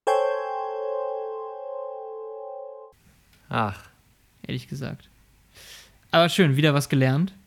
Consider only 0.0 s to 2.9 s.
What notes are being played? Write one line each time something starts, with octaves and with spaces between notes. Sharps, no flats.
A4 C5 C#5 G5 G#5 C6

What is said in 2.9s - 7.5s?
Ach, ehrlich gesagt. Aber schön, wieder was gelernt.